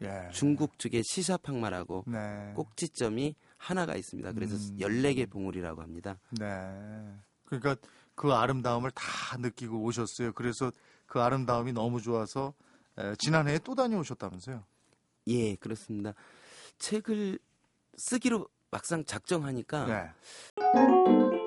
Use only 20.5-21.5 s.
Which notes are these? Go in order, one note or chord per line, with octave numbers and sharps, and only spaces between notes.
G#4 F#5
A#3 C4 C#4 C5 G#5 A#5
F#4
G3 A#3 B3 D#4 A4 C5
C5
F4 A4